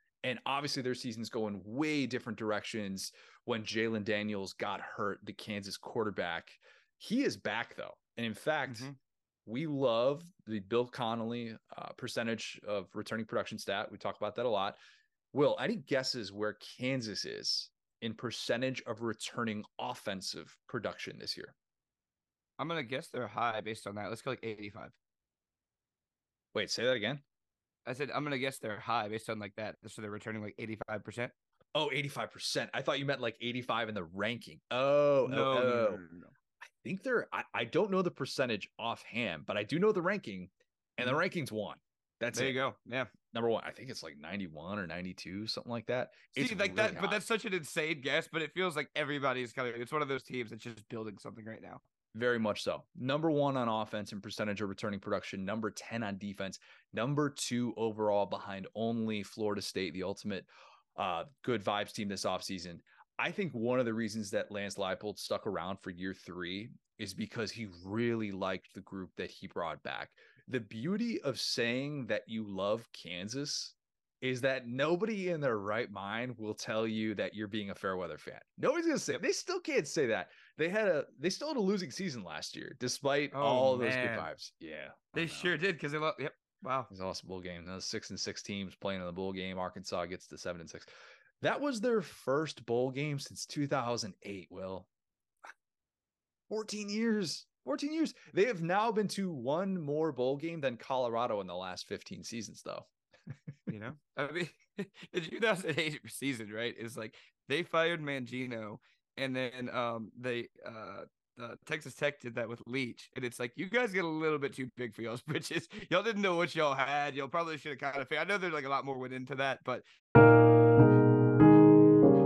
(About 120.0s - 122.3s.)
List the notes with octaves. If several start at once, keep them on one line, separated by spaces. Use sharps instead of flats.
A#2 A#3 D#4 A#4
B2 G#3 D#4
D#3 G#3 D#4 G#4
C#3 G3 A#3 C#4